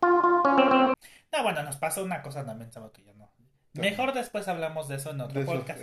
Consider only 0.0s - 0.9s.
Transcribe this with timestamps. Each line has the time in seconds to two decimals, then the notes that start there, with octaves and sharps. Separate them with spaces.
0.03 F4
0.24 F4
0.45 C#4
0.58 C4
0.71 C4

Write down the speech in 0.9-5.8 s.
No, bueno, nos pasó una cosa también, sabemos que ya no. Mejor después hablamos de eso en otro podcast.